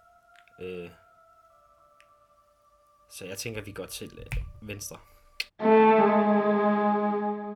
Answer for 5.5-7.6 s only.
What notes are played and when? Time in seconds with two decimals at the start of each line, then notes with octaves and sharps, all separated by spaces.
5.61 A3
6.04 G#3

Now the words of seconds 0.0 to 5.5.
Øh, så jeg tænker, at vi går til øh, venstre.